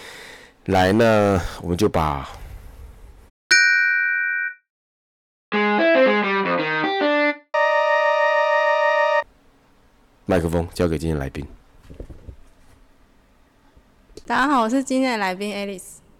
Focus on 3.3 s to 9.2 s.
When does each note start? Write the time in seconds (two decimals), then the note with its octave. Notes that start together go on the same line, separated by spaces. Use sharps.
3.51 F#6 G6 A#6 D7
5.54 G#3
5.79 E4
5.95 C4
6.06 G#3
6.24 G3
6.45 F2
6.59 D#3
6.84 G4
7.01 D4
7.54 D5 D#5 A#5